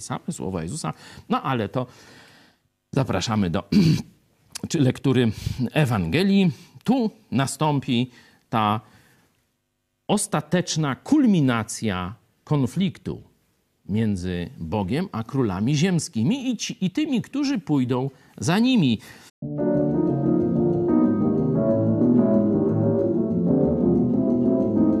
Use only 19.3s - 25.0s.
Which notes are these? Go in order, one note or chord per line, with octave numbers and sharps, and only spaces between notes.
D3
F#3 A#3 D4
D3
F3 A#3 D#4
C#3
F3 A#3 D#4
F2
D3 F3 A#3 D4
A#2
F#3 B3 D#4
G#2
D#3 G3 A#3
C3
E3 A3 C#4 E4
A2
E3 A3 D4
B2
G#3 C#4 E4
G#2
D#3 G3
A2
E3 G3 A#3 C#4
A#2
F#3 A3
F2
D3 G3 C4
E2
C3 F3 G#3
B2
G#3 C4 E4
B2
F#3 A3 C4 E4
G#2
E3 A3 C4 D#4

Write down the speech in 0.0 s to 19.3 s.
Same słowa Jezusa. No ale to zapraszamy do czy lektury Ewangelii, tu nastąpi ta ostateczna kulminacja konfliktu między Bogiem a królami ziemskimi i, ci, i tymi, którzy pójdą za nimi.